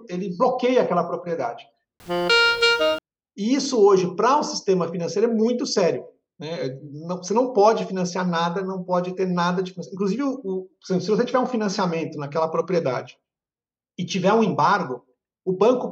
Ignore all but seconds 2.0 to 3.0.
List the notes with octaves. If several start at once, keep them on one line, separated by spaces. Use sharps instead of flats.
F3
A#4
A#4
D#4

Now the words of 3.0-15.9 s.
E isso hoje, para o um sistema financeiro, é muito sério. Né? Não, você não pode financiar nada, não pode ter nada de Inclusive, o, se você tiver um financiamento naquela propriedade e tiver um embargo, o banco